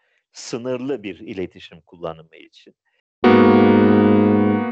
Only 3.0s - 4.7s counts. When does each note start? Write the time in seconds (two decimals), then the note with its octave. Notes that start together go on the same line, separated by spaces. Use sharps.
3.24 G#2 A#3 B3 F#4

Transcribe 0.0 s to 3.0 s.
Sınırlı bir iletişim kullanımı için.